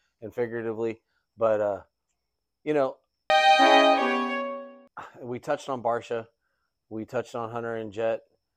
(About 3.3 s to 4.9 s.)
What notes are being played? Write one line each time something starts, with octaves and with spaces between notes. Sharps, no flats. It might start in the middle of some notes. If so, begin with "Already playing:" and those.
Already playing: D#5 G5
C#4 E4 G#4
B3 G4 C#5